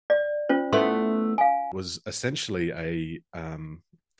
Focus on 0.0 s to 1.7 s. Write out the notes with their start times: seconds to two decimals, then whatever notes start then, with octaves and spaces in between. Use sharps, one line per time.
0.10 D5
0.49 C#4 F4 C5
0.73 A3 B3 E4 C6
1.38 F5 G#5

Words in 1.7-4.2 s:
was essentially a um